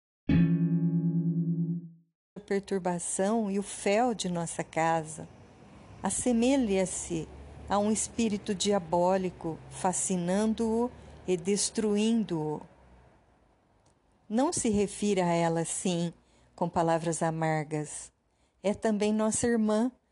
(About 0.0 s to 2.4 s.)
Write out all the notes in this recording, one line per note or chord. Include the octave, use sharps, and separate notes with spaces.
E3 F3 C#4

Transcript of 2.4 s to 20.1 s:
a perturbação e o fel de nossa casa assemelha-se a um espírito diabólico, fascinando-o e destruindo-o. Não se refira a ela assim, com palavras amargas. É também nossa irmã,